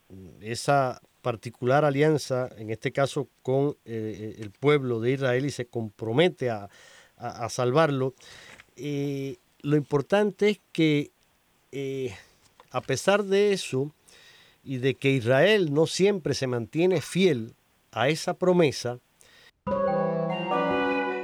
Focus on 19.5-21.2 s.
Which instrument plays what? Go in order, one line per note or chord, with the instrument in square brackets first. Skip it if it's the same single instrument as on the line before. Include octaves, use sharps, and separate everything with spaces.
[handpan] G3 C#5 [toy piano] C5 B5 D#6
[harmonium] E3 [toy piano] C5 G5
[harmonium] F3 [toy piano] F#5 [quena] A#5
[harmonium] C#4 [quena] B4 [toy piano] D5 F#5 D6
[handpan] F#4
[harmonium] F#4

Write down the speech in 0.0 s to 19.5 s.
esa particular alianza, en este caso con eh, el pueblo de Israel y se compromete a, salvarlo, eh, lo importante es que eh, a pesar de eso y de que Israel no siempre se mantiene fiel a esa promesa,